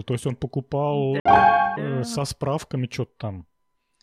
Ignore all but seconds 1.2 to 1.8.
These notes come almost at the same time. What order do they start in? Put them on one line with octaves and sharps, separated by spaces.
F5 G5 C#6 G#5 G6